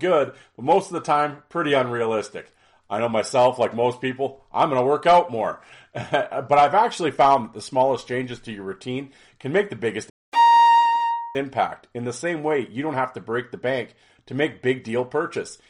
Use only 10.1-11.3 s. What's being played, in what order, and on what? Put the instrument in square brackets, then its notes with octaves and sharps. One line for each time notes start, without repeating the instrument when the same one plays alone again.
[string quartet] A#5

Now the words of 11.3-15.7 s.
impact. In the same way, you don't have to break the bank to make big deal purchase.